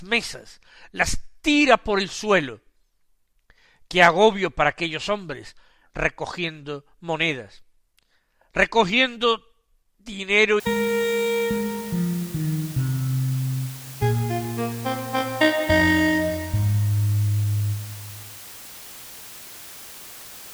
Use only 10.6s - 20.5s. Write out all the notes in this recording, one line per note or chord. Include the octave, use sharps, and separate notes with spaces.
G#3 A#4
G#3
F3
D#3
C3
A#2 G#4
F4
A#3
C4
C4
D#4
F2 D#4
G#2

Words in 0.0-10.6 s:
mesas, las tira por el suelo. Qué agobio para aquellos hombres recogiendo monedas, recogiendo dinero